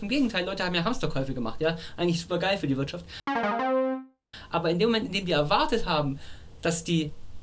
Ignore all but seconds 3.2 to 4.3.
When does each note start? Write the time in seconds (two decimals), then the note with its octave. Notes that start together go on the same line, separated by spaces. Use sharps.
3.27 C#4
3.35 A#3
3.43 G#3
3.51 A#3
3.59 C4